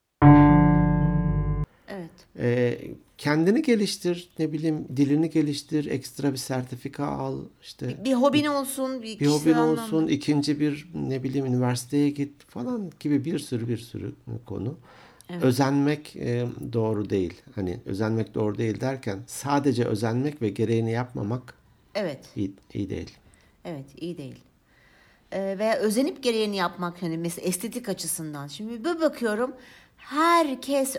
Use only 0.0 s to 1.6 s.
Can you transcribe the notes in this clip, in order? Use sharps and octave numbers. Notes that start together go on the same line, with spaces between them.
G1 D3
F3
G1
D#3
G1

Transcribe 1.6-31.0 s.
Evet. E, kendini geliştir, ne bileyim dilini geliştir, ekstra bir sertifika al, işte Bir hobin olsun, bir, bir hobin anlamda. olsun, ikinci bir ne bileyim üniversiteye git falan gibi bir sürü bir sürü konu. Özenmek e, doğru değil. Hani özenmek doğru değil derken sadece özenmek ve gereğini yapmamak Evet. iyi, iyi değil. Evet iyi değil. Ee, veya özenip gereğini yapmak hani mesela estetik açısından. Şimdi bir bakıyorum herkes